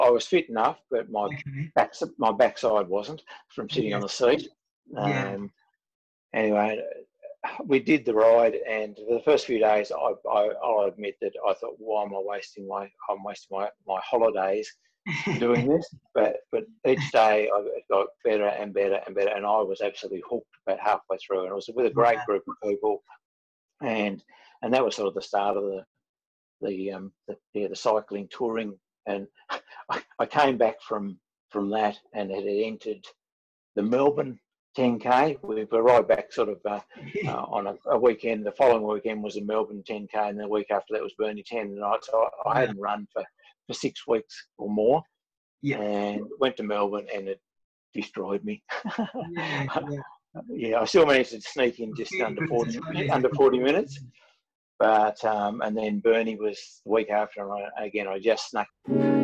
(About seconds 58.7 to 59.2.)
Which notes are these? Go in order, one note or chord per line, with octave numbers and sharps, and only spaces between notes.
C#3 G3 A#3 C#4 D#4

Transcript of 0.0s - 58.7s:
I was fit enough, but my okay. back my backside wasn't from sitting yeah. on the seat. Um, yeah. Anyway, we did the ride, and for the first few days, I, I will admit that I thought, why am I wasting my I'm wasting my, my holidays doing this? But but each day I got better and better and better, and I was absolutely hooked about halfway through, and it was with a great group of people, and and that was sort of the start of the the um the, yeah, the cycling touring, and I, I came back from from that, and it had entered the Melbourne 10k. We arrived back sort of uh, uh, on a, a, weekend. The following weekend was the Melbourne 10k, and the week after that was Burnie 10. And I, so I, I hadn't run for, for six weeks or more. Yeah. And went to Melbourne, and it destroyed me. yeah, yeah. yeah, I still managed to sneak in just under 40 under 40 minutes. But um, and then Burnie was the week after, and I, again I just snuck